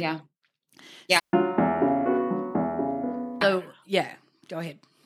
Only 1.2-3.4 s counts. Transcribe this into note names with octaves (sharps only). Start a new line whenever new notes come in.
F#3 F4
E2
C#3
B3 F#4
F#3
E2
C#3
B3